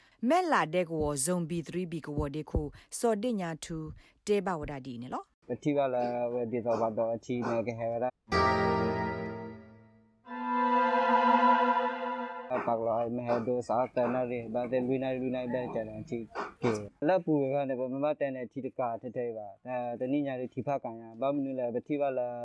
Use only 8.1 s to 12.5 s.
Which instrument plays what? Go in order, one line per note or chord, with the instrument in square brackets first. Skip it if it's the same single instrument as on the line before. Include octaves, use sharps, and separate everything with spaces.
[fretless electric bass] F2 [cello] A2 [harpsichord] D#4 E4 G4 [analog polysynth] A#4 B6
[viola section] B3 B4 C5 F5 A5 B5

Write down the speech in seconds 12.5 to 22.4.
ပါကလာမဟဒိုစာတနရီဘာတဲ့လူနိုင်လူနိုင်တဲ့ကျန်အချီကေလက်ပူကနေဗမတဲ့နဲ့ထီတကာထထဲပါအဲတနိညာလေးထီဖကန်ရဘာမနူလဲပတိကလာ